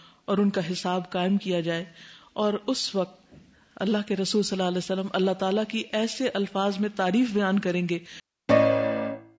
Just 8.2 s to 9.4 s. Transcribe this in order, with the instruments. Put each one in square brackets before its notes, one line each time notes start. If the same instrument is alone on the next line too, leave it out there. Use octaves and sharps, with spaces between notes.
[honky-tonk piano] A1 D5 [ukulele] C#4 D#5